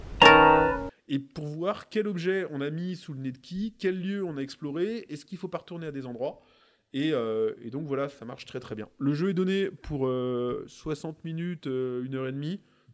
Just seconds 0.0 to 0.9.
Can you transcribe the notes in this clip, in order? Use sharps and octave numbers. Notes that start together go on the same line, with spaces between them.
D#3 C#4 A#4 B4 A5 A#5